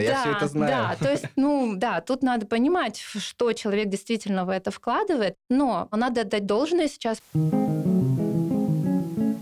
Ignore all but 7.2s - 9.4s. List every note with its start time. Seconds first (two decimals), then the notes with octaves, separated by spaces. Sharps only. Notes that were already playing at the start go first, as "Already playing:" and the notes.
7.35 D#3
7.52 G#3 C4
7.68 D#3
7.85 F#3 A3
8.01 C3
8.18 E3 G#3
8.35 E3
8.51 G#3 C4
8.68 D#3
8.84 F#3 C#4
9.00 E3
9.17 A3 C#4